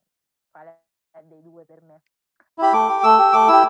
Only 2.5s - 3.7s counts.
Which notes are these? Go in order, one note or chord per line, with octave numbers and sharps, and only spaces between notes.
E4 G4 B5
A3 D6
G4
A3 E6
G4
A3 D6
E4 G4 E6